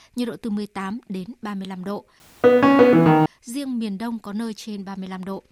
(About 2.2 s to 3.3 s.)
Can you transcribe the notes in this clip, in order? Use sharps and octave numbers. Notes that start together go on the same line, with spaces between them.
B3
C#4
B3
E3
D#3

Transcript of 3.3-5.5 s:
riêng miền Đông có nơi trên 35 độ.